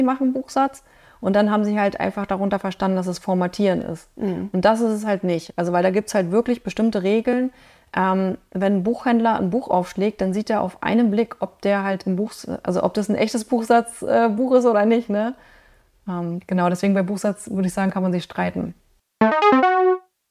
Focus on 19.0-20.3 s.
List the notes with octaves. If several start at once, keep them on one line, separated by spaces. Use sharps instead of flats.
A3
D#4
G#4
C4
F#4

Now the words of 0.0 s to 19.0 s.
machen Buchsatz und dann haben sie halt einfach darunter verstanden, dass es Formatieren ist. Mhm. Und das ist es halt nicht. Also weil da gibt es halt wirklich bestimmte Regeln. Ähm, wenn ein Buchhändler ein Buch aufschlägt, dann sieht er auf einen Blick, ob der halt ein Buch, also ob das ein echtes Buchsatzbuch äh, ist oder nicht. Ne? Ähm, genau, deswegen bei Buchsatz würde ich sagen, kann man sich streiten.